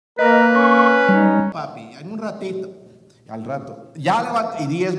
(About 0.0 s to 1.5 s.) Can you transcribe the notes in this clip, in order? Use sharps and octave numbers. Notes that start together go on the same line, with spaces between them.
A#3 A#4 B4 D#5
C#4 C#6
G3 D#4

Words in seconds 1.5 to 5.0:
papi, en un ratito. Al rato. Ya levanta, y diez